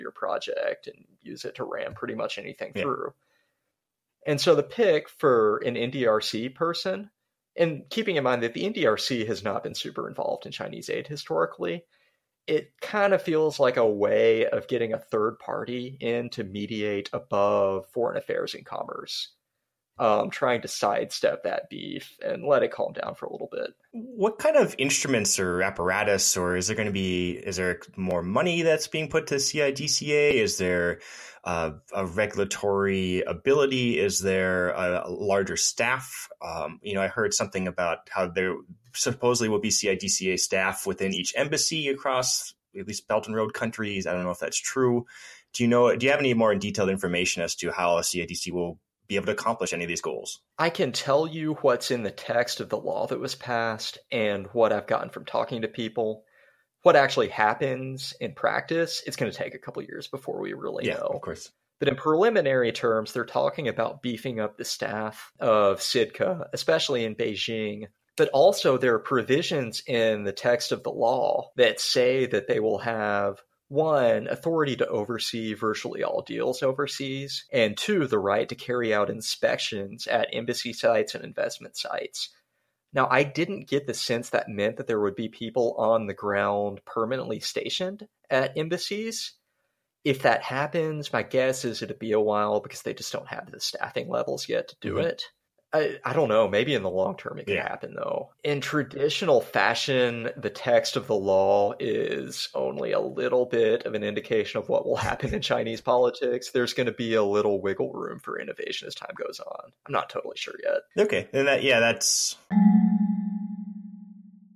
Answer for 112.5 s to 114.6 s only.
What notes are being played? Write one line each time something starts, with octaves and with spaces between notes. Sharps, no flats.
F#3 G#3 A3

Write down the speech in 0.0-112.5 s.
your project and use it to ram pretty much anything yeah. through. And so the pick for an NDRC person and keeping in mind that the NDRC has not been super involved in Chinese aid historically, it kind of feels like a way of getting a third party in to mediate above foreign affairs and commerce um, trying to sidestep that beef and let it calm down for a little bit. What kind of instruments or apparatus, or is there going to be, is there more money that's being put to CIDCA? Is there uh, a regulatory ability? Is there a, larger staff? Um, you know, I heard something about how there supposedly will be CIDCA staff within each embassy across at least Belt and Road countries. I don't know if that's true. Do you know? Do you have any more detailed information as to how a CIDC will be able to accomplish any of these goals? I can tell you what's in the text of the law that was passed and what I've gotten from talking to people. What actually happens in practice, it's going to take a couple years before we really yeah, know. Of course. But in preliminary terms, they're talking about beefing up the staff of CIDCA, especially in Beijing. But also, there are provisions in the text of the law that say that they will have one, authority to oversee virtually all deals overseas, and two, the right to carry out inspections at embassy sites and investment sites. Now, I didn't get the sense that meant that there would be people on the ground permanently stationed at embassies. If that happens, my guess is it'll be a while because they just don't have the staffing levels yet to do mm-hmm. it. I, I don't know. Maybe in the long term it could yeah. happen though. In traditional fashion, the text of the law is only a little bit of an indication of what will happen in Chinese politics. There's going to be a little wiggle room for innovation as time goes on. I'm not totally sure yet. Okay, and that yeah, that's